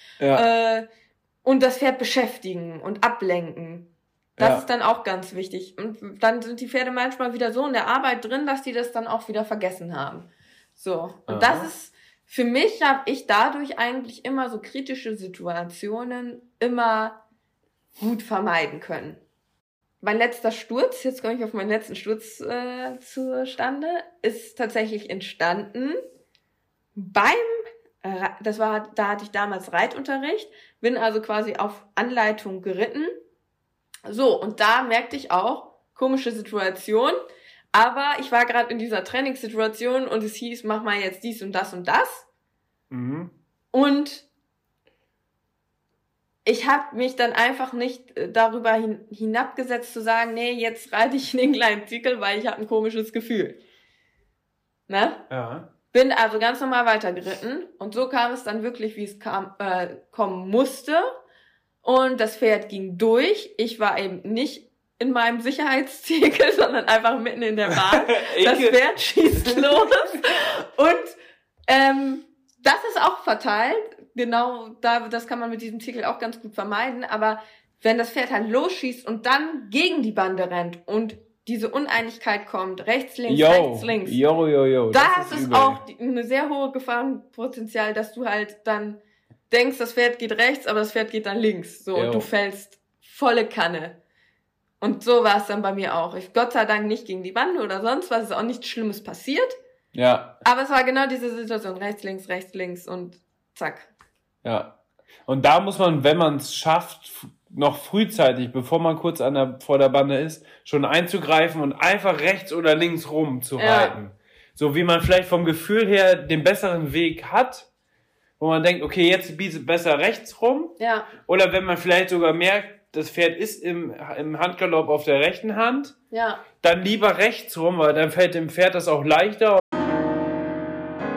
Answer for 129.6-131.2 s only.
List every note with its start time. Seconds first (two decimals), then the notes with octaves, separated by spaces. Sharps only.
129.72 E2 C3 F3 D#4
129.80 D4
129.88 D#3 D#4
130.99 D#3 G#3 B3 C#4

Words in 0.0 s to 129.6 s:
ja. äh, und das Pferd beschäftigen und ablenken. Das ja. ist dann auch ganz wichtig. Und dann sind die Pferde manchmal wieder so in der Arbeit drin, dass die das dann auch wieder vergessen haben. So. Und Aha. das ist, für mich habe ich dadurch eigentlich immer so kritische Situationen immer gut vermeiden können. Mein letzter Sturz, jetzt komme ich auf meinen letzten Sturz äh, zustande, ist tatsächlich entstanden beim, das war, da hatte ich damals Reitunterricht, bin also quasi auf Anleitung geritten so, und da merkte ich auch, komische Situation, aber ich war gerade in dieser Trainingssituation und es hieß, mach mal jetzt dies und das und das. Mhm. Und ich habe mich dann einfach nicht äh, darüber hin, hinabgesetzt zu sagen, nee, jetzt reite ich in den kleinen Zirkel, weil ich habe ein komisches Gefühl. Ne? Ja. Bin also ganz normal weitergeritten und so kam es dann wirklich, wie es kam, äh, kommen musste. Und das Pferd ging durch. Ich war eben nicht in meinem Sicherheitszirkel, sondern einfach mitten in der Bahn. Das Pferd schießt los. Und ähm, das ist auch verteilt. Genau, da, das kann man mit diesem Zirkel auch ganz gut vermeiden. Aber wenn das Pferd halt losschießt und dann gegen die Bande rennt und diese Uneinigkeit kommt, rechts, links, Yo, rechts, links. yo, yo, yo. Da das ist ist auch die- eine sehr hohe Gefahrenpotenzial, dass du halt dann denkst, das Pferd geht rechts, aber das Pferd geht dann links. So, Jo. und du fällst volle Kanne. Und so war es dann bei mir auch. Ich Gott sei Dank nicht gegen die Bande oder sonst was, ist auch nichts Schlimmes passiert. Ja, Aber es war genau diese Situation, rechts, links, rechts, links und zack. ja. Und da muss man, wenn man es schafft, noch frühzeitig, bevor man kurz an der, vor der Bande ist, schon einzugreifen und einfach rechts oder links rum zu Ja. reiten. So wie man vielleicht vom Gefühl her den besseren Weg hat, wo man denkt, okay, jetzt bietet besser rechts rum. Ja, Oder wenn man vielleicht sogar merkt, das Pferd ist im, im Handgalopp auf der rechten Hand, ja, dann lieber rechts rum, weil dann fällt dem Pferd das auch leichter